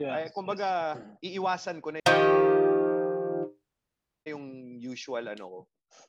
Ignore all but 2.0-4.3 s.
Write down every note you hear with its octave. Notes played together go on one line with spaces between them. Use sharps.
D#3 F3 G4 D#5